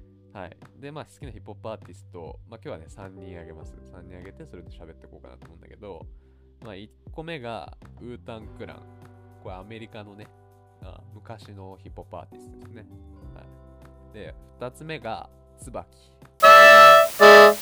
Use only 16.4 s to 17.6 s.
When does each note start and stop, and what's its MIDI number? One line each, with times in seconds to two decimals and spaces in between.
16.44 17.00 74
16.44 17.00 76
16.44 17.00 88
17.21 17.46 56
17.21 17.46 74
17.21 17.46 76